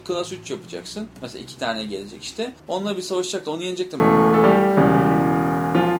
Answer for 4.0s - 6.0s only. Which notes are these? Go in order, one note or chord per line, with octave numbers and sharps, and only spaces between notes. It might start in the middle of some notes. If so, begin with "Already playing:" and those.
Already playing: E1 E2 C#3 E3 A3 A4
A4
G3 G4
E1 E2 C#3
F3 F4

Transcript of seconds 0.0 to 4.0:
bir Class 3 yapacaksın. Mesela iki tane gelecek işte. Onunla bir savaşacak onu yenecekler